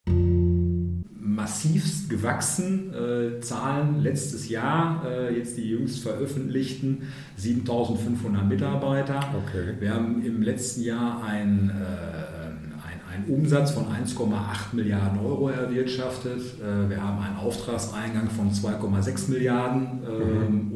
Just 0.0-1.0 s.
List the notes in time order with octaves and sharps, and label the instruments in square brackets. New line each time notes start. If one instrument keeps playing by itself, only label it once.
[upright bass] F2 D3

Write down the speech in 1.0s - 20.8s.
massivst gewachsen. Äh, Zahlen letztes Jahr, äh, jetzt die jüngst veröffentlichten, 7500 Mitarbeiter. Okay. Wir haben im letzten Jahr ein, äh, ein, einen Umsatz von 1,8 Milliarden Euro erwirtschaftet. Äh, wir haben einen Auftragseingang von 2,6 Milliarden ähm, mhm.